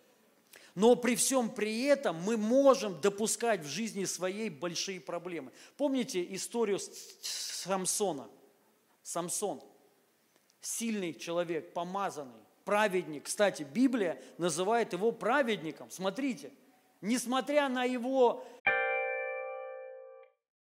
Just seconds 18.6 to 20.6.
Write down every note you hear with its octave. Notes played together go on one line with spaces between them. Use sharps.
A#4 C5 D5 G5